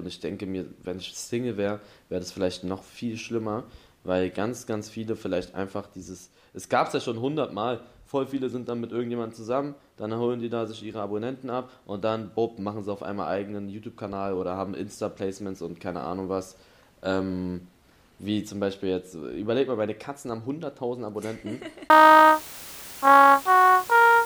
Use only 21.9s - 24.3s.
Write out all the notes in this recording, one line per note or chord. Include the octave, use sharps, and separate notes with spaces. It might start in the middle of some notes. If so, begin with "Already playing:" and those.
Already playing: D#4
C#4
F#4
A#4